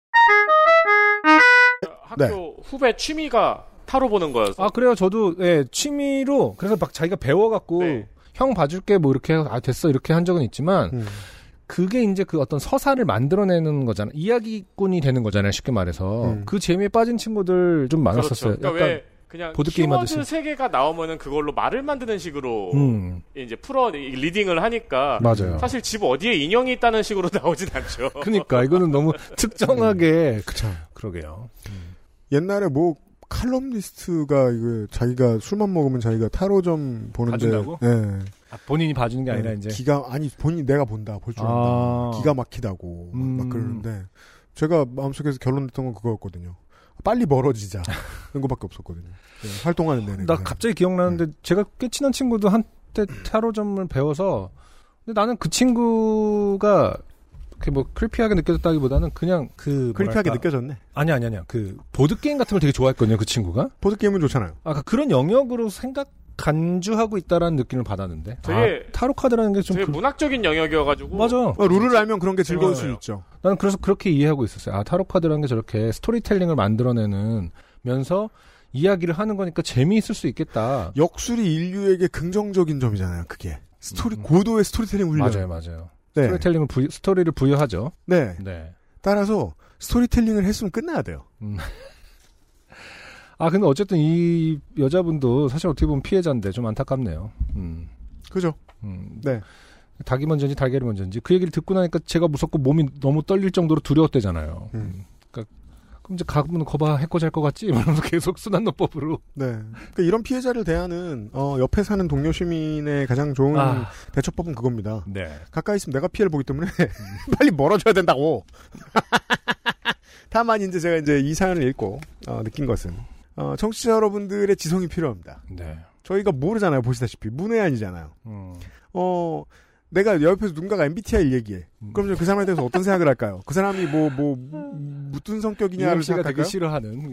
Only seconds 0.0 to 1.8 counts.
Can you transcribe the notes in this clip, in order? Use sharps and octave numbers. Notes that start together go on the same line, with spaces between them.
A#5
G#4
D#5
E5
G#4
D#4
B4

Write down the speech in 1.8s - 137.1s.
에? 학교 후배 취미가 타로 보는 거여서 아 그래요. 저도 예, 취미로 그래서 막 자기가 배워갖고 네. 형 봐줄게 뭐 이렇게 해서 아 됐어 이렇게 한 적은 있지만 음. 그게 이제 그 어떤 서사를 만들어내는 거잖아요. 이야기꾼이 되는 거잖아요. 쉽게 말해서 음. 그 재미에 빠진 친구들 좀 많았었어요. 그렇죠. 그러니까 왜 그냥 보드게임 키워드 하듯이. 세 개가 나오면은 그걸로 말을 만드는 식으로 음 이제 풀어 이- 리딩을 하니까 맞아요. 사실 집 어디에 인형이 있다는 식으로 나오진 않죠. 그러니까 이거는 너무 특정하게 그쵸. 그러게요. 옛날에 뭐, 칼럼니스트가 이거 자기가 술만 먹으면 자기가 타로점 보는데. 봐준다고? 예. 아, 본인이 봐주는 게 아니라 예, 이제 기가, 아니, 본인 내가 본다, 볼줄 안다. 아. 기가 막히다고. 막- 막 음. 그러는데. 제가 마음속에서 결론냈던 건 그거였거든요. 빨리 멀어지자. 이런 거밖에 없었거든요. 예, 활동하는 내내. 나 그냥. 갑자기 기억나는데 제가 꽤 친한 친구도 한때 타로점을 배워서 근데 나는 그 친구가 그렇게 뭐 creepy하게 느껴졌다기보다는 그냥 그 creepy하게 느껴졌네. 아니 아니 아니야 그 보드 게임 같은 걸 되게 좋아했거든요 그 친구가 보드 게임은 좋잖아요. 아까 그런 영역으로 생각 간주하고 있다라는 느낌을 받았는데 되게- 아, 타로 카드라는 게좀 되게 문학적인 영역이어가지고 맞아 어, 룰을 알면 그런 게 즐거울 수 맞아요. 있죠. 나는 그래서 그렇게 이해하고 있었어요 아 타로 카드라는 게 저렇게 스토리텔링을 만들어내는 면서 이야기를 하는 거니까 재미있을 수 있겠다 역술이 인류에게 긍정적인 점이잖아요. 그게 스토리 음. 고도의 스토리텔링 훈련. 맞아요 맞아요 네. 스토리텔링을 부여, 스토리를 부여하죠 네. 네 따라서 스토리텔링을 했으면 끝나야 돼요. 아, 근데 어쨌든 이 여자분도 사실 어떻게 보면 피해자인데 좀 안타깝네요. 음, 그죠? 음. 네. 닭이 먼저인지 달걀이 먼저인지 그 얘기를 듣고 나니까 제가 무섭고 몸이 너무 떨릴 정도로 두려웠대잖아요. 음. 그러니까 그럼 이제 가면 거봐 해코지 할것 같지? 이러면서 계속 순환노법으로. 네. 그러니까 이런 피해자를 대하는 어, 옆에 사는 동료 시민의 가장 좋은 아, 대처법은 그겁니다. 네. 가까이 있으면 내가 피해를 보기 때문에 빨리 멀어져야 된다고. 다만 이제 제가 이제 이 사연을 읽고 어, 느낀 것은 어, 청취자 여러분들의 지성이 필요합니다. 네. 저희가 모르잖아요. 보시다시피 문외한이잖아요. 음. 어 내가 옆에서 누군가가 MBTI를 얘기해. 음. 그럼 저그 사람에 대해서 어떤 생각을 할까요? 그 사람이 뭐뭐 무슨 성격이냐를 씨가 되게 생각할까요? 싫어하는.